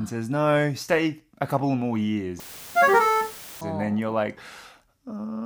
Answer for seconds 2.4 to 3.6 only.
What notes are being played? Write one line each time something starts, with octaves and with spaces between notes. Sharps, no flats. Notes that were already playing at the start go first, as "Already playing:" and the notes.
F5
C#5
G4
A#4
A4